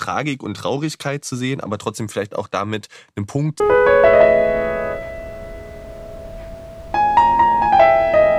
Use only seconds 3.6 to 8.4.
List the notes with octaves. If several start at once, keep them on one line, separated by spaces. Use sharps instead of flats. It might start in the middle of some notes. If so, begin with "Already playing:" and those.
Already playing: G#4
B4
C#5
E5
D#5
E5
G#5
A#5
A#5
G#5
G5
E5
D#5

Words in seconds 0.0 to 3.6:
Tragik und Traurigkeit zu sehen, aber trotzdem vielleicht auch damit einen Punkt